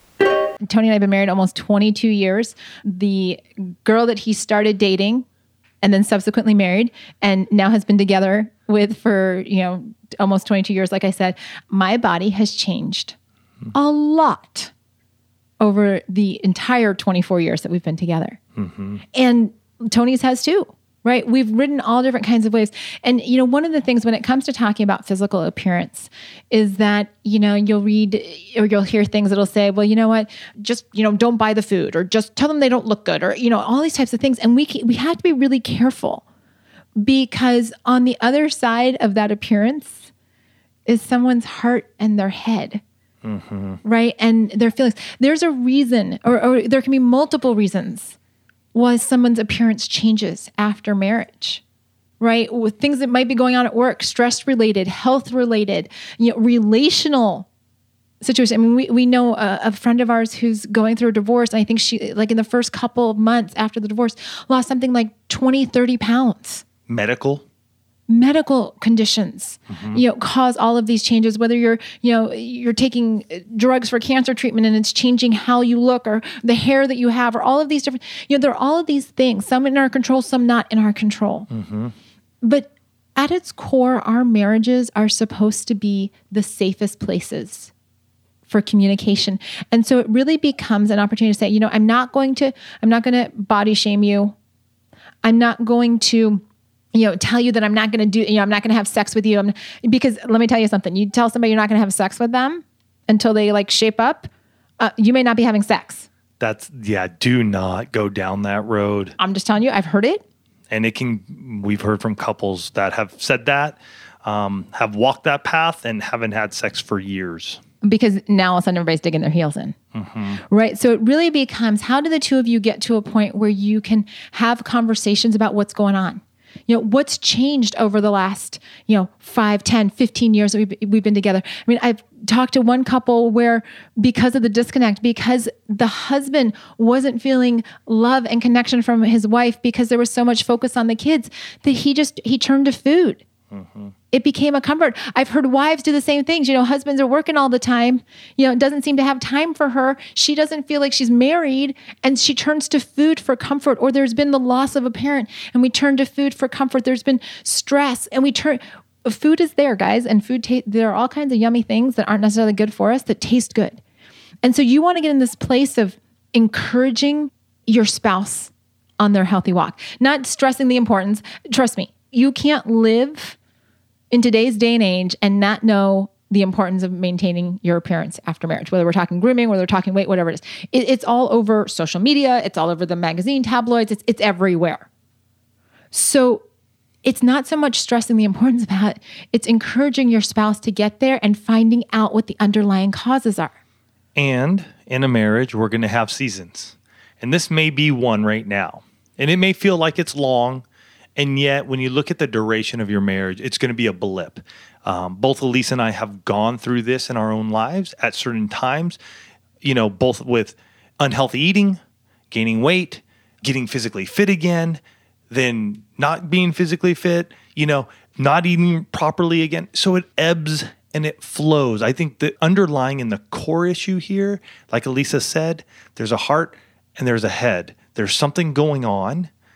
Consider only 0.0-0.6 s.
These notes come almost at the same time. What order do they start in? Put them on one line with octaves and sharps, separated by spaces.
G4 C#5 D#5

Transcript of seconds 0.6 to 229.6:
Tony and I have been married almost 22 years. The girl that he started dating and then subsequently married and now has been together with for you know almost 22 years like i said my body has changed a lot over the entire 24 years that we've been together. Mm-hmm. And tony's has too right? We've ridden all different kinds of waves. And you know one of the things when it comes to talking about physical appearance is that you know you'll read or you'll hear things that'll say well you know what? Just you know don't buy the food or just tell them they don't look good or you know all these types of things. And we we have to be really careful because on the other side of that appearance is someone's heart and their head mm-hmm. right? And their feelings. There's a reason or, or there can be multiple reasons why someone's appearance changes after marriage right? With things that might be going on at work stress related health related you know relational situation. I mean we, we know a, a friend of ours who's going through a divorce and i think she like in the first couple of months after the divorce lost something like 20 30 pounds Medical. medical conditions you know cause all of these changes whether you're you know you're taking uh, drugs for cancer treatment and it's changing how you look or the hair that you have or all of these different you know there are all of these things some in our control some not in our control. But at its core our marriages are supposed to be the safest places for communication. And so it really becomes an opportunity to say you know i'm not going to i'm not going to body shame you. I'm not going to you know tell you that i'm not going to do you know i'm not going to have sex with you I'm, because let me tell you something you tell somebody you're not going to have sex with them until they like shape up uh, you may not be having sex That's, yeah, do not go down that road. i'm just telling you i've heard it and it can we've heard from couples that have said that um, have walked that path and haven't had sex for years because now all of a sudden everybody's digging their heels in. Right. So it really becomes how do the two of you get to a point where you can have conversations about what's going on? You know, what's changed over the last, you know, 5, 10, 15 years that we've, we've been together. I mean, I've talked to one couple where because of the disconnect, because the husband wasn't feeling love and connection from his wife because there was so much focus on the kids that he just, he turned to food it became a comfort. I've heard wives do the same things. You know, husbands are working all the time. You know, it doesn't seem to have time for her. She doesn't feel like she's married and she turns to food for comfort. Or there's been the loss of a parent and we turn to food for comfort. There's been stress and we turn food is there, guys, and food ta- there are all kinds of yummy things that aren't necessarily good for us that taste good. And so you want to get in this place of encouraging your spouse on their healthy walk, not stressing the importance. Trust me, you can't live in today's day and age and not know the importance of maintaining your appearance after marriage, whether we're talking grooming, whether we're talking weight, whatever it is. It, it's all over social media, it's all over the magazine tabloids, it's, it's everywhere. So it's not so much stressing the importance of that, it's encouraging your spouse to get there and finding out what the underlying causes are. and in a marriage we're going to have seasons and this may be one right now and it may feel like it's long and yet when you look at the duration of your marriage it's going to be a blip. Um, both elise and i have gone through this in our own lives at certain times you know both with unhealthy eating gaining weight getting physically fit again then not being physically fit you know not eating properly again. So it ebbs and it flows. I think the underlying in the core issue here like alisa said there's a heart and there's a head. There's something going on